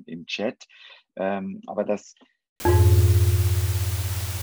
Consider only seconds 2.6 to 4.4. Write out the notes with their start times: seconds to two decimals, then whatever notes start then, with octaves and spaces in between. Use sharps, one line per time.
2.65 F2 G#2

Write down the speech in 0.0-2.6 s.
im Chat, ähm, aber dass